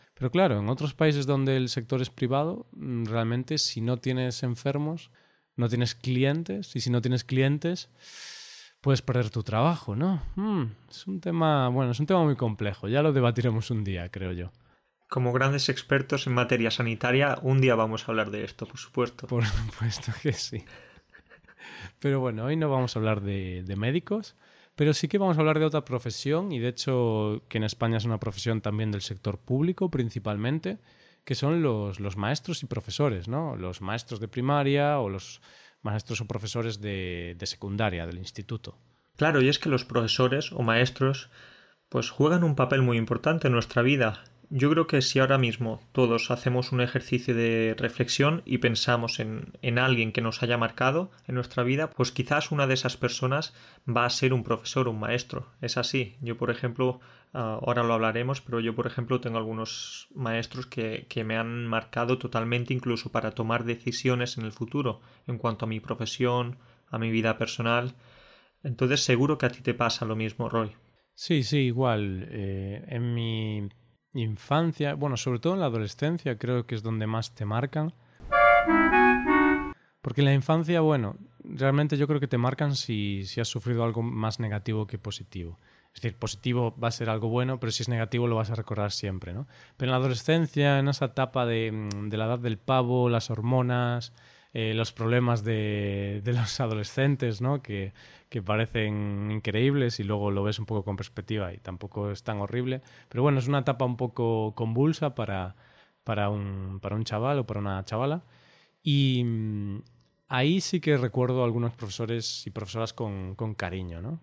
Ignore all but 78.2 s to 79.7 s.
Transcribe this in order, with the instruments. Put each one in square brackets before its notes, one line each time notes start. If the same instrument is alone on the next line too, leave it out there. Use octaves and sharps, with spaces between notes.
[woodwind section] C#5 D5 F5
G#3 C4 D#4 E4
B3 F#4 G#5
D4 D#4 F#4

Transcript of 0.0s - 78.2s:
Pero claro, en otros países donde el sector es privado, mm, realmente si no tienes enfermos, no tienes clientes, y si no tienes clientes, puedes perder tu trabajo, ¿no? Mm, es un tema, bueno, es un tema muy complejo, ya lo debatiremos un día, creo yo. Como grandes expertos en materia sanitaria, un día vamos a hablar de esto, por supuesto. Por supuesto que sí. Pero bueno, hoy no vamos a hablar de, médicos, pero sí que vamos a hablar de otra profesión, y de hecho que en España es una profesión también del sector público principalmente, que son los, los maestros y profesores, ¿no? Los maestros de primaria o los maestros o profesores de, de secundaria, del instituto. Claro, y es que los profesores o maestros pues juegan un papel muy importante en nuestra vida yo creo que si ahora mismo todos hacemos un ejercicio de reflexión y pensamos en, en, alguien que nos haya marcado en nuestra vida, pues quizás una de esas personas va a ser un profesor, un maestro. Es así. Yo, por ejemplo, ah, ahora lo hablaremos, pero yo, por ejemplo, tengo algunos maestros que, que me han marcado totalmente incluso para tomar decisiones en el futuro en cuanto a mi profesión, a mi vida personal. Entonces seguro que a ti te pasa lo mismo, Roy. Sí, sí, igual. Eh, en mi infancia, bueno, sobre todo en la adolescencia creo que es donde más te marcan.